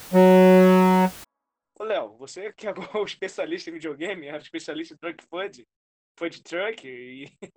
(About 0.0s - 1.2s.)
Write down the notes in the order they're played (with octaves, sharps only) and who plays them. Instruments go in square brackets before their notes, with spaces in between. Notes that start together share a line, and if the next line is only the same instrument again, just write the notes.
[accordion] F#3